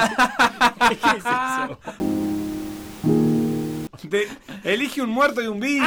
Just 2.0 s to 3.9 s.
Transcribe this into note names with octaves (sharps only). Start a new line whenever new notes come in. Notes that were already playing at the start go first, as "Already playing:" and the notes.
Already playing: G#2 F3 C4 D#4 G4
D#3 A#3 F4 G#4